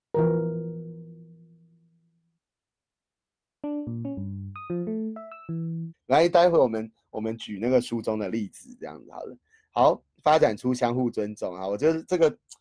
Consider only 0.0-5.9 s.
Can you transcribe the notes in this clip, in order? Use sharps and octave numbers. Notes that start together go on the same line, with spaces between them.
E3 F3 A#4
D4
A#2
C#4
G2
D#6
F3
A3
E5
E6
E3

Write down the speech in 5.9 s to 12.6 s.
来，待会我们我们举那个书中的例子这样子好了。好，发展出相互尊重啊，我觉得这个